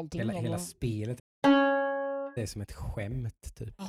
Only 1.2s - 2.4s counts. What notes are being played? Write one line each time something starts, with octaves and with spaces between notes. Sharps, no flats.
C#4